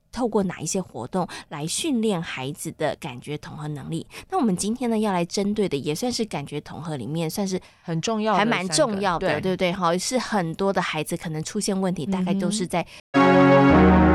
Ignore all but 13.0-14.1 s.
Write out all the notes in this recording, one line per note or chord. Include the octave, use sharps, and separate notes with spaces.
C#3 F#3 C#4 C#5
D#2 D#3 F#3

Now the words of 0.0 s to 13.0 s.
透过哪一些活动来训练孩子的感觉统合能力？那我们今天呢要来针对的也算是感觉统合里面算是很重要，还蛮重要的，对不对？好，是很多的孩子可能出现问题，大概都是在